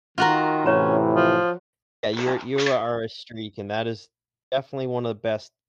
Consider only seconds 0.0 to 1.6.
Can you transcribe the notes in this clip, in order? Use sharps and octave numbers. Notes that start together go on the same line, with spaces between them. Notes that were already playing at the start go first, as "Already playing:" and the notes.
D#3 F4 F#4 A#4
A2 C3 E3 C#4 C#5 A#5
F3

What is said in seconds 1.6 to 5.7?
yeah, you're you are a streak, and that is definitely one of the best.